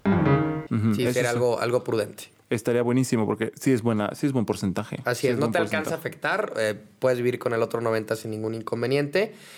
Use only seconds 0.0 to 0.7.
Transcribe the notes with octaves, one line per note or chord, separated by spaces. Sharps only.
G2
F2
D#3
C#3
D#3